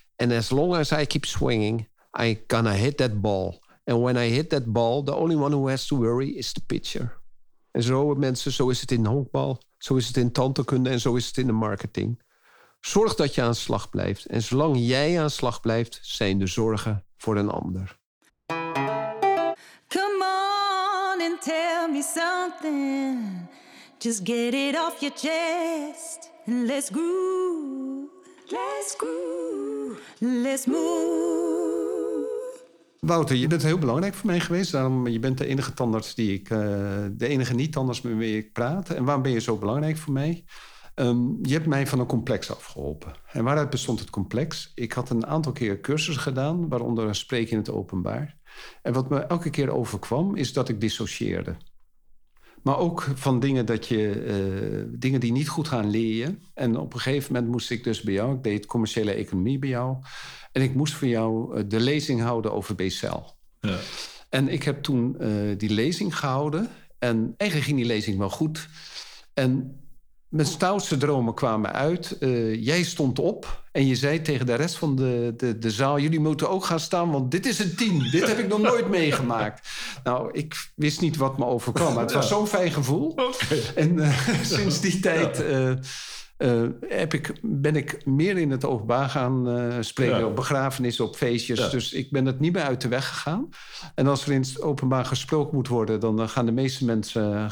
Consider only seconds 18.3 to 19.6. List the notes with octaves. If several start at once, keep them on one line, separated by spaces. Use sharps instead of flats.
E3
C#3
A3
G4
E4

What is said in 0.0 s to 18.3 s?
En as long as I keep swinging, I gonna hit that ball. And when I hit that ball, the only one who has to worry is the pitcher. En zo, mensen, zo is het in honkbal, zo is het in tandheelkunde en zo is het in de marketing. Zorg dat je aan slag blijft. En zolang jij aan slag blijft, zijn de zorgen voor een ander.